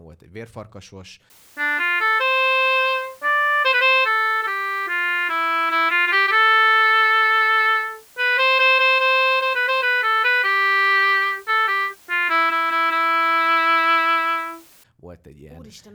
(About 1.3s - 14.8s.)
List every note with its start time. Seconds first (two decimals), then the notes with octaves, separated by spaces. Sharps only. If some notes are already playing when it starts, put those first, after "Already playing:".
1.58 D4
1.79 F4
2.00 A4
2.20 C5
3.23 D5
3.65 C5
3.73 B4
3.81 C5
4.06 A4
4.43 A4
4.47 G4
4.88 F4
5.29 E4
5.71 E4
5.91 F4
6.07 F4
6.12 G4
6.28 G4
6.32 A4
8.18 B4
8.39 C5
8.59 C5
8.80 C5
9.00 C5
9.41 C5
9.55 B4
9.68 C5
9.83 B4
10.03 A4
10.24 B4
10.44 G4
11.48 A4
11.68 G4
12.09 F4
12.30 E4
12.51 E4
12.71 E4
12.92 E4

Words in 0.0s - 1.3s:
volt egy vérfarkasos,